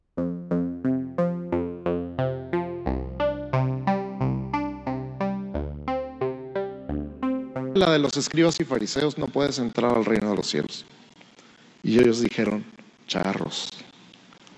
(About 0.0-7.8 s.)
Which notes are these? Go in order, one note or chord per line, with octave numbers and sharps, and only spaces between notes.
F2
F2
C3
F3
F2
F2
C3
F3
C2
D4
C3
G3
C2
D4
C3
G3
D2
C4
C3
G3
D2
C4
C3